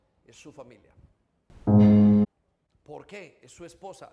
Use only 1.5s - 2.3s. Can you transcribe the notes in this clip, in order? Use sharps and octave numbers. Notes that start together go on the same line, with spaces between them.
G#2